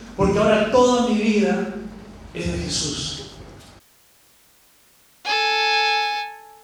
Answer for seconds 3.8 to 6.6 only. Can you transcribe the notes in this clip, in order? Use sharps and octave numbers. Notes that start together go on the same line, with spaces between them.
A4 G#5